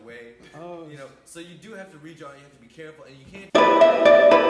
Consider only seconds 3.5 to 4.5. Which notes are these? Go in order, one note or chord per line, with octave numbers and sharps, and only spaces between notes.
E4 B4 D5
E5
D5
E4 B4